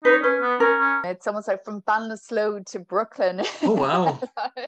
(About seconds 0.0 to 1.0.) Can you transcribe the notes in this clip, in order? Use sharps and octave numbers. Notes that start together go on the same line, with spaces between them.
D#4 B4
C#5
C#4 B4
B3
C#4 A#4
C#4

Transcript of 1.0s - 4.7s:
It's almost like from Ballinasloe to Brooklyn. Oh wow!